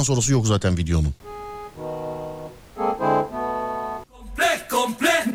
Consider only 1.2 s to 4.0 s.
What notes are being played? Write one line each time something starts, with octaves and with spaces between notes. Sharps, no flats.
G#4
B2 D#3
G#3 A#3 C4 G#4 A4
D3 G#3 C4 E4 G#4 C5
B2 A3 B3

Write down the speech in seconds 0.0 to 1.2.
sonrası yok zaten videonun.